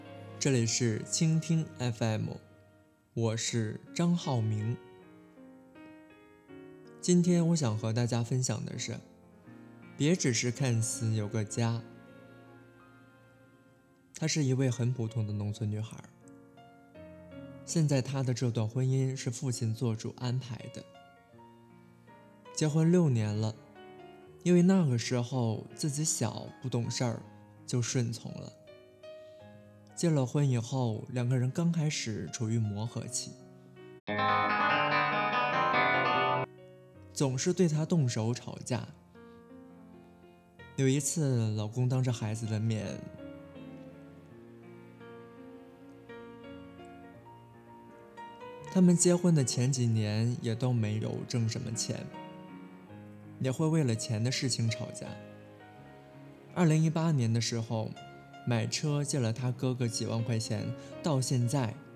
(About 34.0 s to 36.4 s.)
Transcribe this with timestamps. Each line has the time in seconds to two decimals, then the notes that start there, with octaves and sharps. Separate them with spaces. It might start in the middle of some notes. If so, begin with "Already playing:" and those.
34.08 G#2
34.19 C4
34.29 B3
34.49 G#3 B3
34.60 D4
34.70 D3 C4
34.91 B3 C4
35.12 G#3 B3
35.32 D3 B3
35.53 F2 C4
35.73 C3 B3 D4
35.94 F3
36.05 B3 D4
36.15 C3